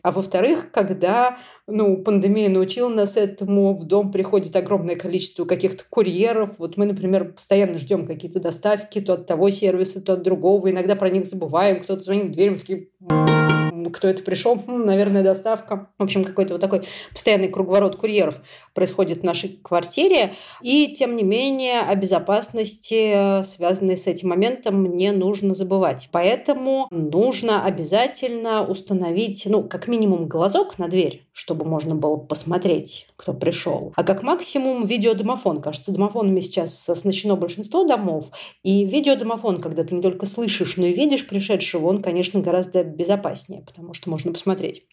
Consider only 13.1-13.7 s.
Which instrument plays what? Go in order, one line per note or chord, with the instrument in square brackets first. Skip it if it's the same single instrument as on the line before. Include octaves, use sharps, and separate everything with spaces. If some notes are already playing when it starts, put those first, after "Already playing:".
Already playing: [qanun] D#3 A#3 C5
A#4
A#4